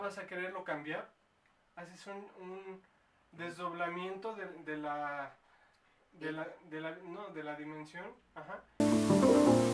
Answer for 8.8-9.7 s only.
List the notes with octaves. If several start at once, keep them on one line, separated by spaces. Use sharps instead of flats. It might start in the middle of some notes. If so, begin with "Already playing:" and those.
Already playing: A2 D4
A2
G3 D4
C4
A#3
D4
A#2 C4